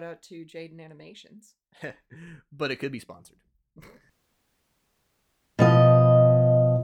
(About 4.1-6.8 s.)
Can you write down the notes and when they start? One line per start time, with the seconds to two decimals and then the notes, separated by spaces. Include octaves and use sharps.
5.59 B2 F3 D#5